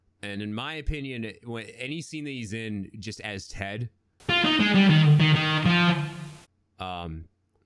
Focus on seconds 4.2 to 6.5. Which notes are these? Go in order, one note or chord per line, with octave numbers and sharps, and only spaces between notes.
F4
D#4
G#3
G3
D#3
D#3
D#3
F3